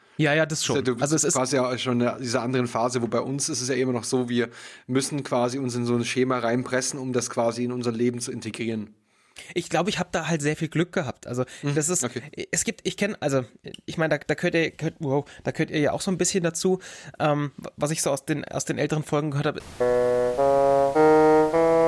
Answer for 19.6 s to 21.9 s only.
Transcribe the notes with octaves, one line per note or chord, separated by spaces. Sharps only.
B2
C#3
D#3
E3